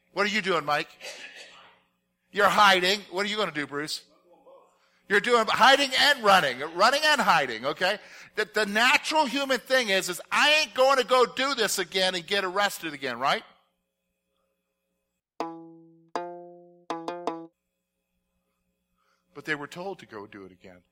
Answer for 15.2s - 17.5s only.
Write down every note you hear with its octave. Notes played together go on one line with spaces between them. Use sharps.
E3
F3
E3
F3
E3